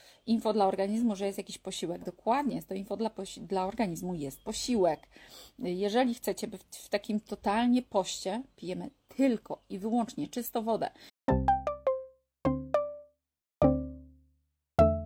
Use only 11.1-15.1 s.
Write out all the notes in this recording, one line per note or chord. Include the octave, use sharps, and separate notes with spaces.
C2 C3 G3 C4 A5
G5
D5
C5
D2 D3 C4 C5
D5
D2 D3 C4 D5
E2 D3 A3 E5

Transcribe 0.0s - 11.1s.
info dla organizmu, że jest jakiś posiłek? Dokładnie, jest to info dla, dla organizmu, jest posiłek. Jeżeli chcecie być w takim totalnie poście, pijemy tylko i wyłącznie czysto wodę.